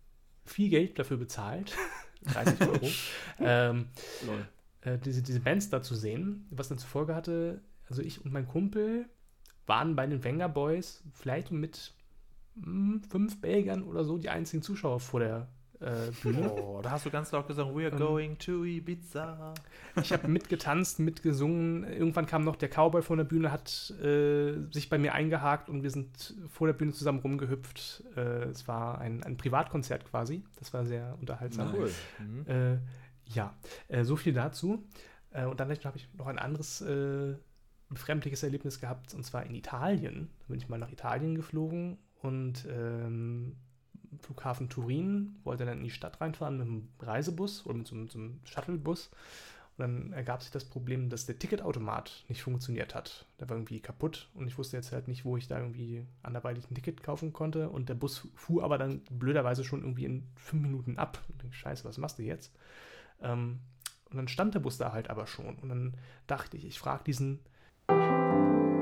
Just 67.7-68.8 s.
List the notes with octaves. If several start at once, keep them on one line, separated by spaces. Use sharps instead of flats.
E3 G4
C4
G2
A3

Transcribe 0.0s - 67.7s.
viel Geld dafür bezahlt. 30 Euro. ähm, Lol äh, diese, diese Bands da zu sehen, was dann zur Folge hatte, also ich und mein Kumpel waren bei den Wenger Boys vielleicht mit mh, hm, fünf Belgiern oder so die einzigen Zuschauer vor der äh, Bühne. Oh, da hast du ganz laut gesagt, we're ähm, going to Ibiza. Ich habe mitgetanzt, mitgesungen. Irgendwann kam noch der Cowboy von der Bühne, hat äh, sich bei mir eingehakt und wir sind vor der Bühne zusammen rumgehüpft. Äh, es war ein, ein Privatkonzert quasi. Das war sehr unterhaltsam. Cool. Mhm. Ja, äh, so viel dazu. Äh, und dann habe ich noch ein anderes äh, befremdliches Erlebnis gehabt, und zwar in Italien. Da bin ich mal nach Italien geflogen und ähm, Flughafen Turin, wollte dann in die Stadt reinfahren mit einem Reisebus oder mit so, mit so einem Shuttlebus. Und dann ergab sich das Problem, dass der Ticketautomat nicht funktioniert hat. Der war irgendwie kaputt und ich wusste jetzt halt nicht, wo ich da irgendwie anderweitig ein Ticket kaufen konnte. Und der Bus fuhr aber dann blöderweise schon irgendwie in fünf Minuten ab. Und ich scheiße, was machst du jetzt? Ähm, und dann stand der Bus da halt aber schon. Und dann dachte ich, ich frage diesen